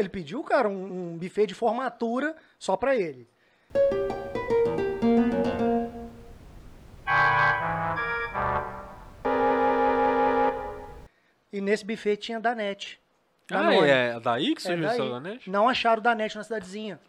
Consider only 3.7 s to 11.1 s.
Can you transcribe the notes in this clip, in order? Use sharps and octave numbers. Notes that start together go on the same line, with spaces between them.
C#5
G4
G5
B4
A#4
E2
G4
A#3
B3
F#2
F2
A#3
A#2 D3 G5 G#5 B5 C#6
G#2 E3
A#4 D6 G#6
D2 B2 G3
C4 G#4 A#4 B4 D5